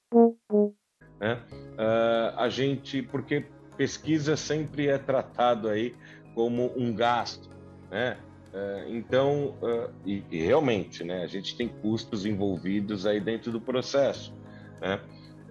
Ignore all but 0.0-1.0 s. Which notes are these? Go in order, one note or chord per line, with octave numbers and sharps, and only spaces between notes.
A#3
G#3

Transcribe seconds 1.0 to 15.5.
né? Uh, a gente, porque pesquisa sempre é tratado aí como um gasto, né? Uh, então, uh, e, realmente, né? A gente tem custos envolvidos aí dentro do processo, né?